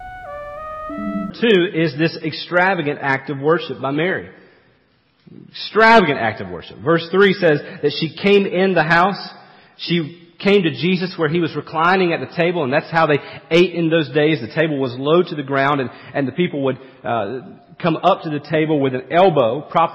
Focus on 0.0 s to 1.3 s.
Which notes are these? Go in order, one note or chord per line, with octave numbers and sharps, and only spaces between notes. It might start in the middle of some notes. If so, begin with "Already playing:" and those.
Already playing: F#5
D5
D#5
D4 E5
G#3
G3
F#3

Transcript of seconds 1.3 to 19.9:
two is this extravagant act of worship by Mary. Extravagant act of worship. Verse 3 says that she came in the house. She came to Jesus where he was reclining at the table, and that's how they ate in those days. The table was low to the ground, and, and the people would uh, come up to the table with an elbow, prop